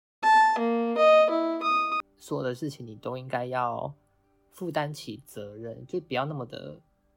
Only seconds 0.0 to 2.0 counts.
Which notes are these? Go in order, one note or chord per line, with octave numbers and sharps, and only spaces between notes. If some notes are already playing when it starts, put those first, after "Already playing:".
A5
A#3
D#5
E4
D#6